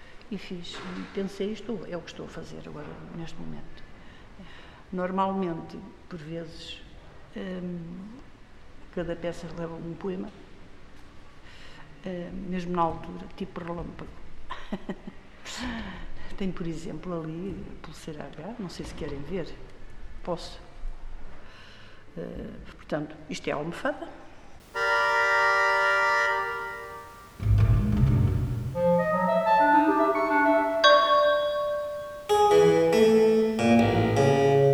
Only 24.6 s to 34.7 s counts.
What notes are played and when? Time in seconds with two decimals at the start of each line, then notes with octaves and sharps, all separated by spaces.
24.75 G4 A#4 D5 A#5 B5
27.40 A1 G#2
27.58 A#2 D#3
27.73 G#3
27.92 C3 D4
28.06 F#2 A#2
28.27 D4
28.75 F3
28.99 D#5
29.12 F#3
29.28 E5
29.46 A5
29.60 D4
29.73 D#4
29.88 G4
30.00 E5
30.15 C#6
30.30 D4
30.46 E5
30.84 D5 C#6 G6
32.30 G#4
32.51 E3
32.93 A3
33.59 A#2
33.79 A1
34.17 C#3